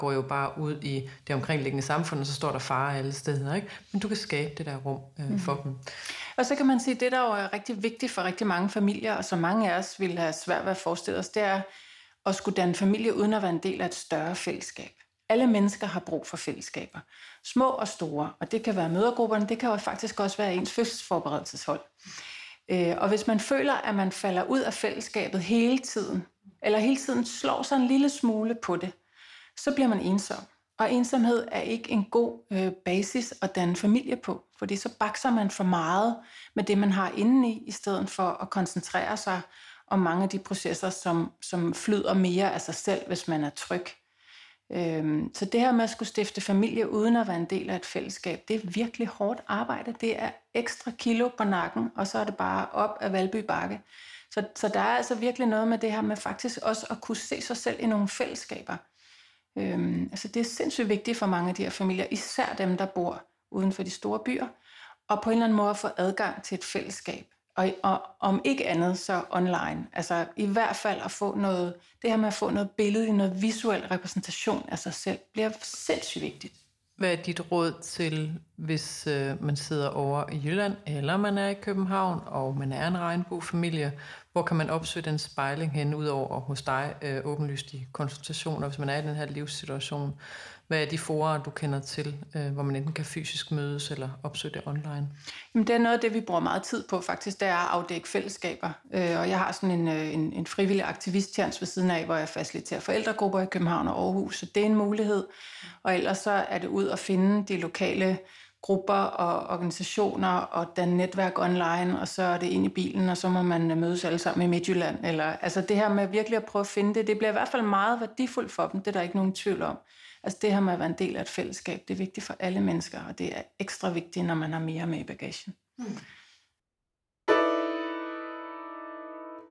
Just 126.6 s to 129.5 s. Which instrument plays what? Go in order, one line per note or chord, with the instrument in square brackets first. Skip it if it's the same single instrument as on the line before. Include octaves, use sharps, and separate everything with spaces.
[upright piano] D#4 E4 A4 B4 D5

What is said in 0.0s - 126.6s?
går jo bare ud i det omkringliggende samfund, og så står der far alle steder. Ikke? Men du kan skabe det der rum øh, mm. for dem. Og så kan man sige, at det, der jo er rigtig vigtigt for rigtig mange familier, og som mange af os vil have svært ved at forestille os, det er at skulle danne familie uden at være en del af et større fællesskab. Alle mennesker har brug for fællesskaber. Små og store. Og det kan være mødergrupperne, det kan jo faktisk også være ens fødselsforberedelseshold. Øh, og hvis man føler, at man falder ud af fællesskabet hele tiden, eller hele tiden slår sig en lille smule på det, så bliver man ensom. Og ensomhed er ikke en god øh, basis at danne familie på, fordi så bakser man for meget med det, man har indeni, i stedet for at koncentrere sig om mange af de processer, som, som flyder mere af sig selv, hvis man er tryg. Øhm, så det her med at skulle stifte familie uden at være en del af et fællesskab, det er virkelig hårdt arbejde. Det er ekstra kilo på nakken, og så er det bare op af Valby Bakke. Så, så der er altså virkelig noget med det her med faktisk også at kunne se sig selv i nogle fællesskaber. Øhm, altså det er sindssygt vigtigt for mange af de her familier, især dem, der bor uden for de store byer, og på en eller anden måde få adgang til et fællesskab og, og om ikke andet, så online. Altså i hvert fald at få noget, det her med at få noget billede, noget visuel repræsentation af sig selv, bliver sindssygt vigtigt. Hvad er dit råd til, hvis øh, man sidder over i Jylland, eller man er i København, og man er en regnbuefamilie? Hvor kan man opsøge den spejling hen, udover hos dig, øh, åbenlyst i konsultationer, hvis man er i den her livssituation? Hvad er de forer, du kender til, øh, hvor man enten kan fysisk mødes eller opsøge det online? Jamen, det er noget af det, vi bruger meget tid på faktisk, det er at afdække fællesskaber. Øh, og jeg har sådan en, øh, en, en frivillig aktivisttjans ved siden af, hvor jeg faciliterer forældregrupper i København og Aarhus, så det er en mulighed. Og ellers så er det ud at finde de lokale grupper og organisationer og danne netværk online, og så er det ind i bilen, og så må man øh, mødes alle sammen i Midtjylland. Eller, altså det her med virkelig at prøve at finde det, det bliver i hvert fald meget værdifuldt for dem, det er der ikke nogen tvivl om. Altså det her med at være en del af et fællesskab, det er vigtigt for alle mennesker, og det er ekstra vigtigt, når man har mere med i bagagen. Hmm.